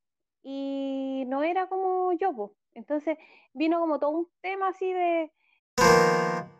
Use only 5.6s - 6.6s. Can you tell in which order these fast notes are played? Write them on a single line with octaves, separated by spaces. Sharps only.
B3 F3 A#3 D#3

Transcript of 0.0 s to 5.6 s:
y no era como yo, pues. Entonces vino como todo un tema así de,